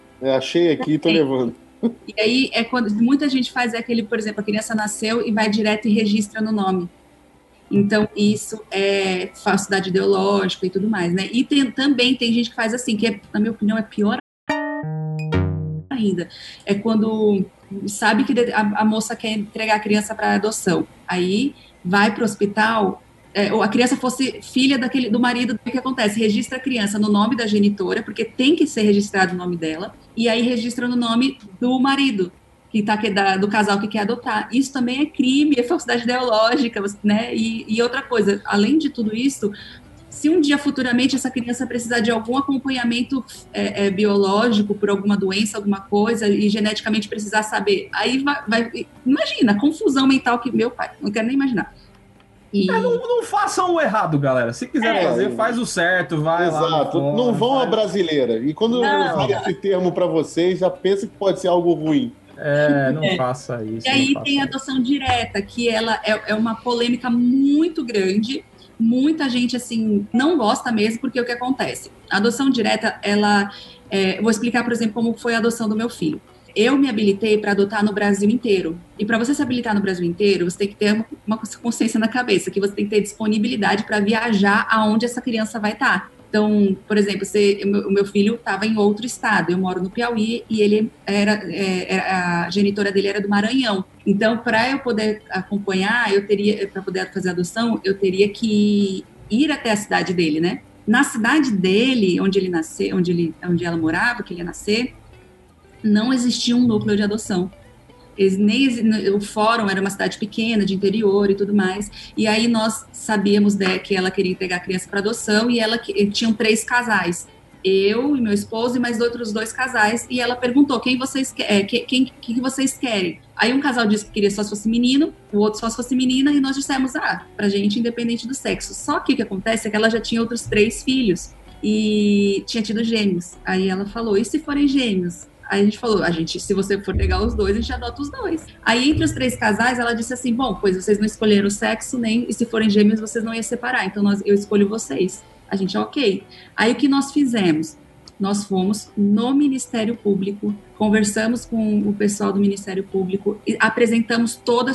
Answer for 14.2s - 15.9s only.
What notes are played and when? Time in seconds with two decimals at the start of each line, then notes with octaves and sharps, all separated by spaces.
14.49 D4 D#5 A#5 D7
14.83 D#3
15.19 D#7
15.32 F#2 A#4